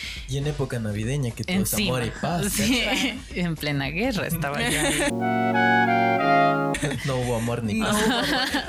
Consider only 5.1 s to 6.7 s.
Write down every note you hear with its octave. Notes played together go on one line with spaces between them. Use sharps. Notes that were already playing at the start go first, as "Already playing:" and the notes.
Already playing: A#2 F#3 A#3 C#4
E5 F#5
F#5 G#5
F5 G5
D#3 G#3 C#4 F4 D#5 F5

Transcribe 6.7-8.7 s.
No hubo amor ni paz.